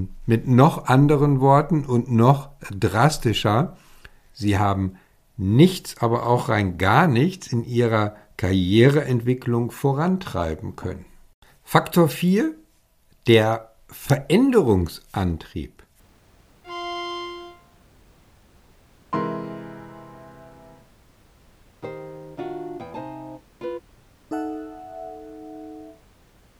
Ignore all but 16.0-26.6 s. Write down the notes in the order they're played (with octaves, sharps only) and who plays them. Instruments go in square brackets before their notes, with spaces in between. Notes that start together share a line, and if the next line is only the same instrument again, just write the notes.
[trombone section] F4 [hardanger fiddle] F5 C6
[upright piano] C3 E3 G#3 A#4 C6
[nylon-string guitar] D#3 G4 C5
D#3 D4 F4 F#4
E2 G5
C3 D#4 C5 D#5 G#5 A5
F4 B4
[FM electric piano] D#4 A4 E5 F#5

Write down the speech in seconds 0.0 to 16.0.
Mit noch anderen Worten und noch drastischer, sie haben nichts, aber auch rein gar nichts in ihrer Karriereentwicklung vorantreiben können. Faktor 4, der Veränderungsantrieb.